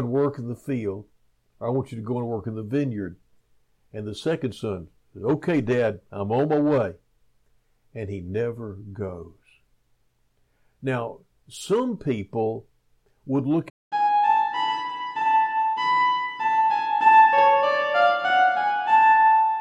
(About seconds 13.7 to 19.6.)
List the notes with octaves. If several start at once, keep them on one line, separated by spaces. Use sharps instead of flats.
G#5
A5
B5
A5
B5
A5
G#5
A5
C#5
D5
F5
F#5
G#5
A5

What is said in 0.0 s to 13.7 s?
and work in the field, I want you to go and work in the vineyard. And the second son says, Okay, Dad, I'm on my way. And he never goes. Now, some people would look